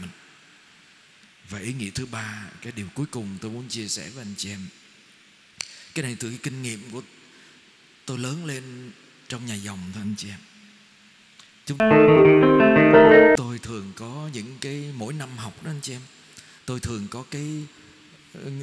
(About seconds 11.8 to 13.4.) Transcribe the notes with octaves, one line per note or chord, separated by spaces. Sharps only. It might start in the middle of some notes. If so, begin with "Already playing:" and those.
Already playing: A3
D#3 A4
D#3
G4
D#3
C4
A3
D#3
A3 A#4
A4
D#4 A#4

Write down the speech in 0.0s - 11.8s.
mình. Và ý nghĩa thứ ba, cái điều cuối cùng tôi muốn chia sẻ với anh chị em. Cái này từ cái kinh nghiệm của tôi lớn lên trong nhà dòng thôi anh chị em. Chúng